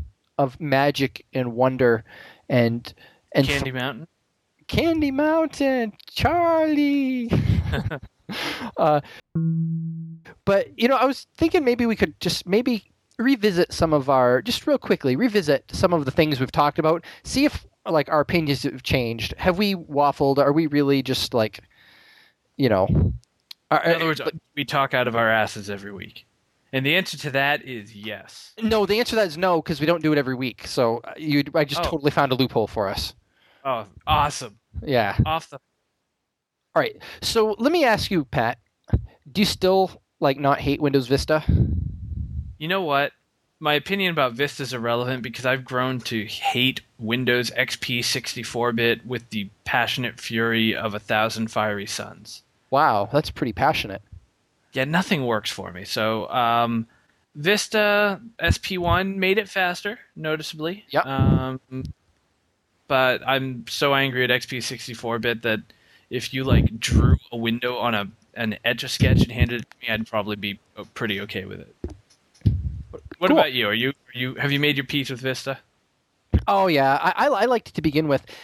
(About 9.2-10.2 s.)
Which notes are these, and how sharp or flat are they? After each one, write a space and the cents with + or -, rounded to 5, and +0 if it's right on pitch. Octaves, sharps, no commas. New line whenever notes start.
E3 -15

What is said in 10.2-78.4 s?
but you know, I was thinking maybe we could just maybe revisit some of our just real quickly revisit some of the things we've talked about. See if like our opinions have changed. Have we waffled? Are we really just like, you know? Are, In other words, we talk out of our asses every week. And the answer to that is yes. no. The answer to that is no because we don't do it every week. So uh, you, I just Oh. totally found a loophole for us. Oh, awesome. Yeah. Off the All right. So let me ask you, Pat. Do you still like not hate Windows Vista? You know what? My opinion about Vista is irrelevant because I've grown to hate Windows XP 64-bit with the passionate fury of a thousand fiery suns. Wow, that's pretty passionate. Yeah, nothing works for me. So, um, Vista SP1 made it faster, noticeably. Yep. Um, but I'm so angry at XP 64-bit that if you like drew a window on a an etch a sketch and handed it to me, I'd probably be pretty okay with it. What Cool. about you? Are you are you have you made your peace with Vista? Oh yeah, I, I, I liked it to begin with.